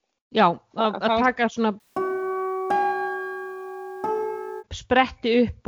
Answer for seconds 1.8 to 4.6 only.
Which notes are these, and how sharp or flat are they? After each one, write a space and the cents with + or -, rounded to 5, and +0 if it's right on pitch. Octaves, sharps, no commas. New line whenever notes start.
F#4 +35
G#5 -45
A4 -30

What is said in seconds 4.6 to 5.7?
spretti upp